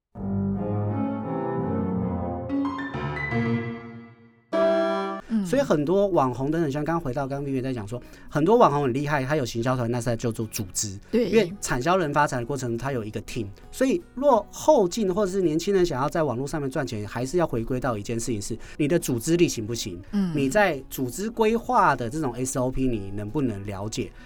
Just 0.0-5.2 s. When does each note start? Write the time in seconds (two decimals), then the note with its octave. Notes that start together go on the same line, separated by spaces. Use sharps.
0.15 G1
0.55 G#2 F3
0.87 A3 C#4
1.24 C3 E3
1.60 F#2 A3
1.92 F2 A#2
2.49 C#4
2.65 C6
2.79 A6
2.94 D2
3.16 B6
3.31 A#2
3.45 A#2
4.53 G3 E4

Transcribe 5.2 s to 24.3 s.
嗯，所以很多网红等等，像刚刚回到刚刚 Vivian 在讲说，很多网红很厉害，他有行销团，那是在叫做组织，对，因为产销人发展的过程中，他有一个 team，所以若后进或者是年轻人想要在网络上面赚钱，还是要回归到一件事情是你的组织力行不行？嗯，你在组织规划。大的这种 SOP，你能不能了解？